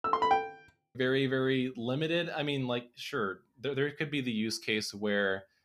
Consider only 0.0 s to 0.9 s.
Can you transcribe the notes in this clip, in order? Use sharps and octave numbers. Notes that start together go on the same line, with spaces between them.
E6
C6
B5
G5